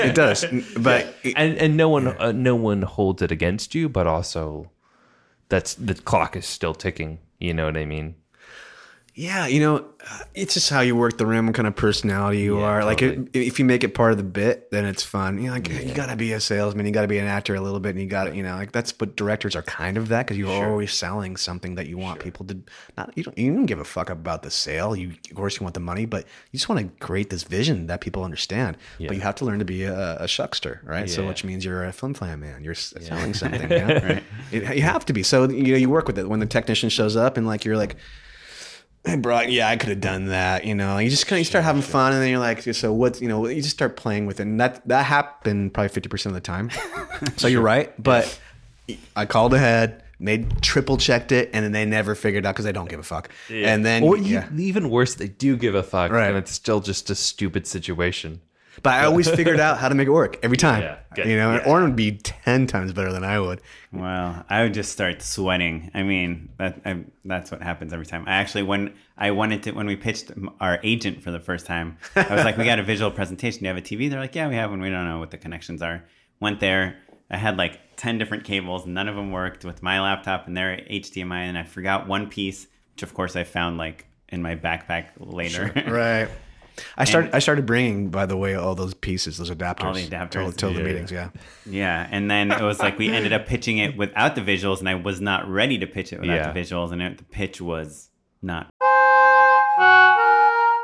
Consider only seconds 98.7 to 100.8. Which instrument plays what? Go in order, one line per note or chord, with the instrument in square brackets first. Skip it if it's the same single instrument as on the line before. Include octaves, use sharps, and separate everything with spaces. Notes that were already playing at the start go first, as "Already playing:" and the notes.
[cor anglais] C5 [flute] G#5
[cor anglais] F#4
A#4
[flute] A#5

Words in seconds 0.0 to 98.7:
it does. But and and no one uh, no one holds it against you, but also that's the clock is still ticking. You know what I mean? Yeah, you know, uh, it's just how you work the room, what kind of personality you Yeah, are. Like, totally. it, if you make it part of the bit, then it's fun. You know, like you got to be a salesman, you got to be an actor a little bit, and you got to, you know, like that's what directors are kind of that because you're always selling something that you want people to. Not you don't you don't give a fuck about the sale. You of course you want the money, but you just want to create this vision that people understand. Yeah. But you have to learn to be a, a shuckster, right? So which means you're a film plan man. You're selling something. You, know? it, you have to be. So you know, you work with it when the technician shows up, and like you're like hey, bro, yeah, I could have done that. You know, you just kind of start having fun, and then you're like, so what? You know, you just start playing with it, and that that happened probably fifty percent of the time. so you're right, but I called ahead. Made triple checked it, and then they never figured out because they don't give a fuck. And then, or yeah. even worse, they do give a fuck, Right. and it's still just a stupid situation. But I always figured out how to make it work every time. Yeah, good. You know, and Yeah. Oren would be ten times better than I would. Well, I would just start sweating. I mean, that I, that's what happens every time. I actually, when I wanted to, when we pitched our agent for the first time, I was like, "We got a visual presentation. Do you have a TV?" They're like, "Yeah, we have one. We don't know what the connections are." Went there. I had like ten different cables. None of them worked with my laptop and their HDMI, and I forgot one piece, which of course I found like in my backpack later. Right. I started. I started bringing, by the way, all those pieces, those adapters, All the adapters. to, to the meetings. Yeah. Yeah, and then it was like we ended up pitching it without the visuals, and I was not ready to pitch it without Yeah. the visuals, and it, the pitch was not